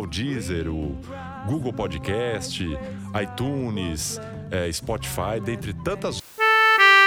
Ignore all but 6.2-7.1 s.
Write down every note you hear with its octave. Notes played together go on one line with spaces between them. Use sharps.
A4
G4